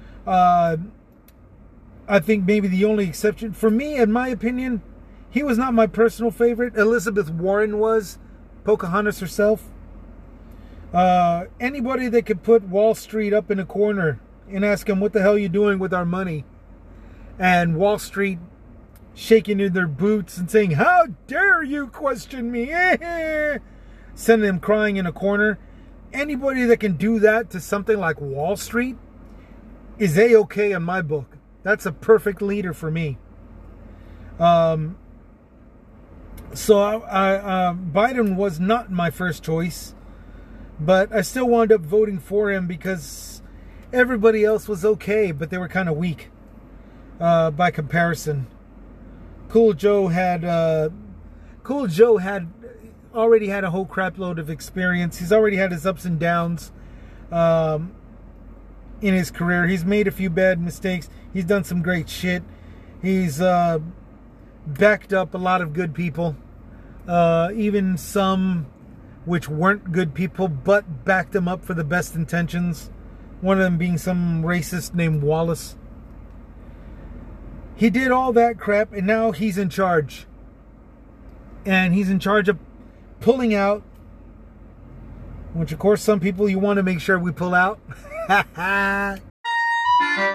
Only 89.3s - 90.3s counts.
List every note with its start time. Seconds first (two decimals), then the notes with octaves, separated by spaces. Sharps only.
89.45 A#5
89.85 B5
90.00 D4 F4
90.17 G3 G4